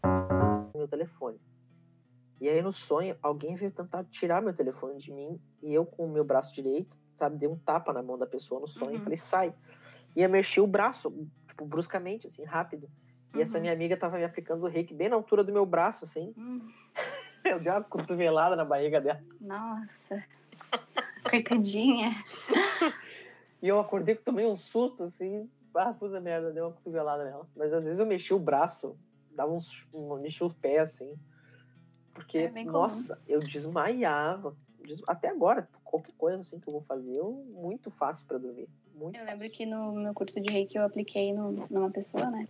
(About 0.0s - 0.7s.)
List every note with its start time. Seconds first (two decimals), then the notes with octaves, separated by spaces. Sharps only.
0.04 F#2
0.30 F#2
0.40 G#2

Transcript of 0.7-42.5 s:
meu telefone. E aí no sonho, alguém veio tentar tirar meu telefone de mim e eu com o meu braço direito, sabe, dei um tapa na mão da pessoa no sonho e Uhum. falei, sai. E eu mexi o braço, tipo, bruscamente, assim, rápido. E essa Uhum. minha amiga tava me aplicando o reiki bem na altura do meu braço, assim. Hum, Eu dei uma cotovelada na barriga dela. nossa. Coitadinha. E eu acordei que tomei um susto, assim. Ah, puta merda, deu uma cotovelada nela. Mas às vezes eu mexi o braço, dava uns. mexi o pé, assim. Porque, É nossa, eu desmaiava. Des- Até agora, qualquer coisa assim que eu vou fazer, eu muito fácil pra dormir. Muito Eu fácil. lembro que no meu curso de reiki eu apliquei no, numa pessoa, né?